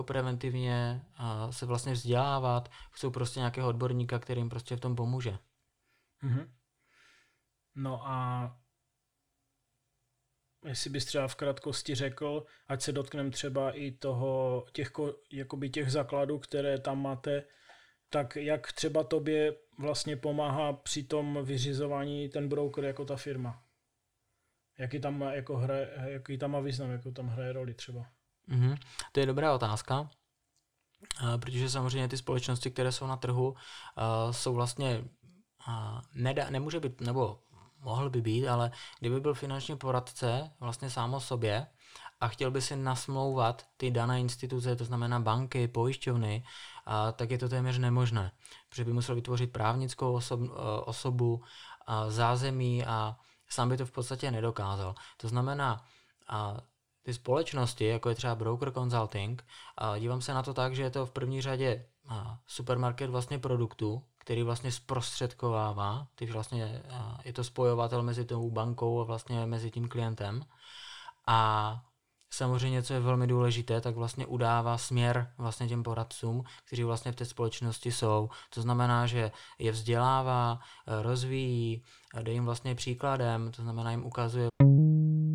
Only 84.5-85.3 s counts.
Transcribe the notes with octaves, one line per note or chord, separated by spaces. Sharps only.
C#3
D#3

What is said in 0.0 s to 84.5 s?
preventivně se vlastně vzdělávat, chcou prostě nějakého odborníka, který jim prostě v tom pomůže. Mm-hmm. No a jestli bys třeba v krátkosti řekl, ať se dotkneme třeba i toho, těch, jakoby těch základů, které tam máte, tak jak třeba tobě vlastně pomáhá při tom vyřizování ten broker jako ta firma? Jaký tam má, jako hraje, jaký tam má význam, jakou tam hraje roli třeba? Mm-hmm. To je dobrá otázka, uh, protože samozřejmě ty společnosti, které jsou na trhu, uh, jsou vlastně, uh, nedá, nemůže být, nebo mohl by být, ale kdyby byl finanční poradce vlastně sám o sobě a chtěl by si nasmlouvat ty dané instituce, to znamená banky, pojišťovny, tak je to téměř nemožné, protože by musel vytvořit právnickou osob, osobu, a zázemí a sám by to v podstatě nedokázal. To znamená, a ty společnosti, jako je třeba Broker Consulting, a dívám se na to tak, že je to v první řadě supermarket vlastně produktů, který vlastně zprostředkovává, ty vlastně je to spojovatel mezi tou bankou a vlastně mezi tím klientem. A samozřejmě, co je velmi důležité, tak vlastně udává směr vlastně těm poradcům, kteří vlastně v té společnosti jsou. To znamená, že je vzdělává, rozvíjí, jde jim vlastně příkladem, to znamená jim ukazuje